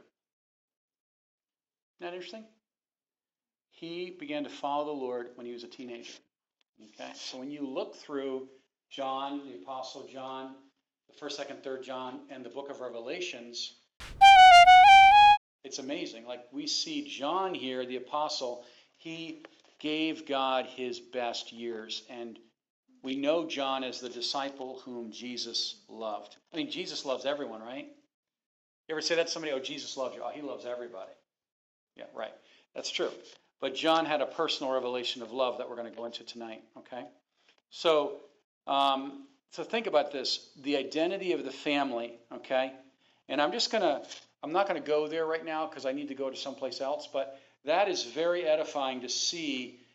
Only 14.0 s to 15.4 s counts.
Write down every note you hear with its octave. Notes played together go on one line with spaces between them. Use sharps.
G5
F#5
F5
F#5
G#5
G5
G#5